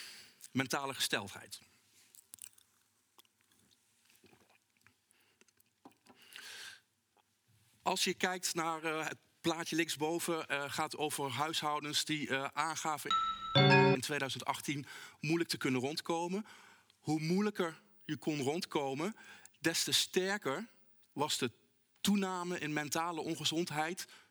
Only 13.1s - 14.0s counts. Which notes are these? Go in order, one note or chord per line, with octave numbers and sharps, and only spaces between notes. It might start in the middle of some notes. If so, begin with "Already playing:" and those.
E6
C#3 G3 C#5 F#5
A#5 G#6 D#7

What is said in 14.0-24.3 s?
in 2018 moeilijk te kunnen rondkomen. Hoe moeilijker je kon rondkomen, des te sterker was de toename in mentale ongezondheid